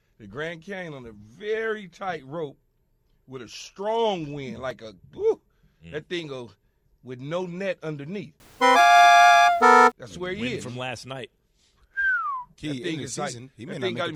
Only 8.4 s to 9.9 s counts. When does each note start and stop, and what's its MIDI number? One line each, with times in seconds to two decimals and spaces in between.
8.61 8.75 60
8.61 8.75 71
8.61 8.75 84
8.75 9.56 77
8.75 9.47 80
8.75 9.47 86
9.62 9.87 59
9.62 9.87 69
9.62 9.87 70